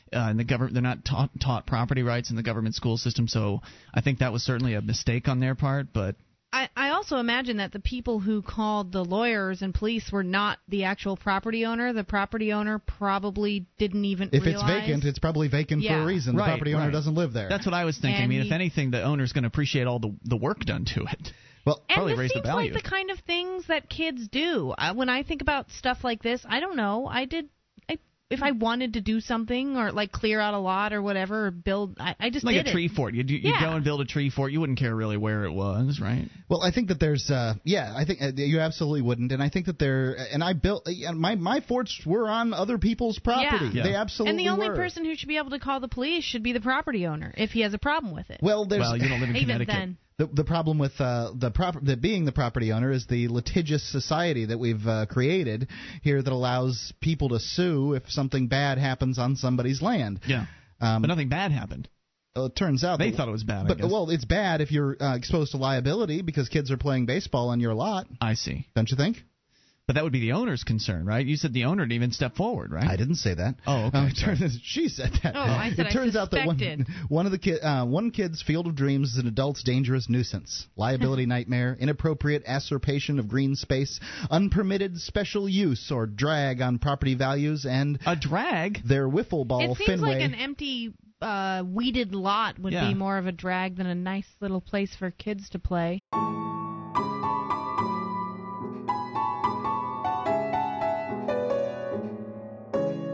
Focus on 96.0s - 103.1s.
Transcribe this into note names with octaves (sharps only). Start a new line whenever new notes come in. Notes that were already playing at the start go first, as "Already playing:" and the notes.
A2 E3 G#3 A5 C#6
C#3 G#3 B5 D6
A5 C#6
B5 D6
A2 F#3 B5 D6
B2 G#3
G#5 B5
A5 C#6
B2 G#3 B5 D6
A5 C#6
F#5 A5
C#3 G#3 E5 G#5
F#5 A5
E5 G#5
B2 G#3
B4 D5
C#5
A2 G#3
C#3 E3 G#3 C#5